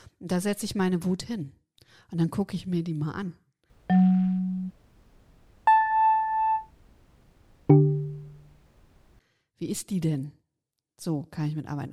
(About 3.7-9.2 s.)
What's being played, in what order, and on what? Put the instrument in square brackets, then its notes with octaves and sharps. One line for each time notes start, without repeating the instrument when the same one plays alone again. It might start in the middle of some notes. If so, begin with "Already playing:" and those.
[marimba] F#3
[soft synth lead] A5
[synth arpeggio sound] D3 G4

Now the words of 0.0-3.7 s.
und da setze ich meine Wut hin. Und dann gucke ich mir die mal an.